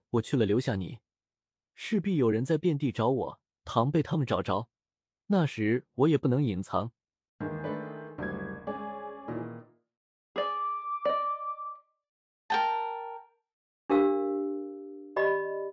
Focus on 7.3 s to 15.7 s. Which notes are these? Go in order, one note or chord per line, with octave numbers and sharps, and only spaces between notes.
D#2 D#3 E3 G#3
A3 D4 A4 B4 D#5
F#1 D2 G3 G#6
G#3 C#4 G#4 D5
A#2 D#3 E3 D#5
G#4 D5 D6
D5 D#5
A#4 G5 A5
D4 G4 A#4 F5 E6
G4 D5 D#5 B5